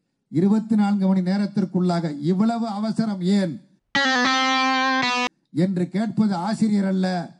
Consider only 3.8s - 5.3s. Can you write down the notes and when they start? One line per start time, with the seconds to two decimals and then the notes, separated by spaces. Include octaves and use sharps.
3.96 C#4
4.05 C4
4.15 B3
4.25 C4
5.03 B3